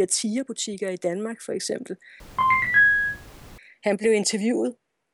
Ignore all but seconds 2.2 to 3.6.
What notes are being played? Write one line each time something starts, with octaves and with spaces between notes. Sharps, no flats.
C6
C7
B6
G#6